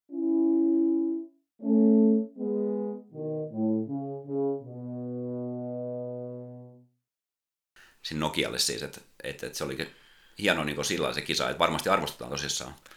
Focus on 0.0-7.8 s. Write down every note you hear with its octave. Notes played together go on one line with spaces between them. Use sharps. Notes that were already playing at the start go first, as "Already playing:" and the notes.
C#4 E4
A3 C#4
G#3 B3
B2 D#3
A2
C#3
C#3
B2